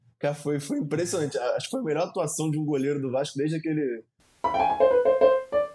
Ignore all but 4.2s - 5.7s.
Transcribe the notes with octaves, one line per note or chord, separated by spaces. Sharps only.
B5
G5
G#5
G#5
C5
B4
C5
C5
D5